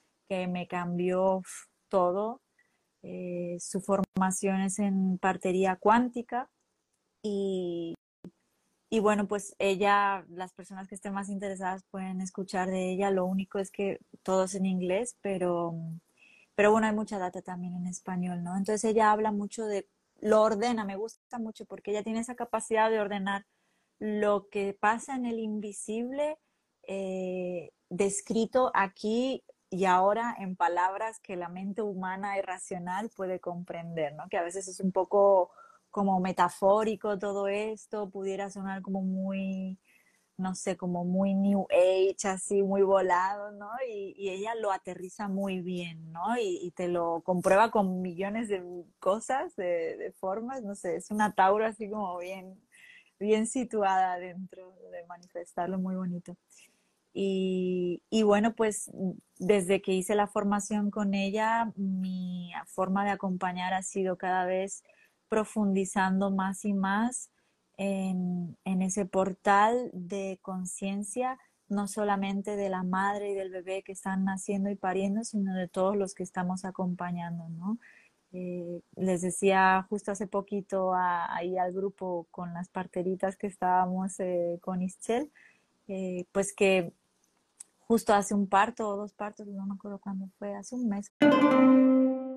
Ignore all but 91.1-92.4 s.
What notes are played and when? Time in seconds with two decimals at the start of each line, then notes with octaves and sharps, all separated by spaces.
91.22 D4
91.32 C5
91.41 D4
91.51 C4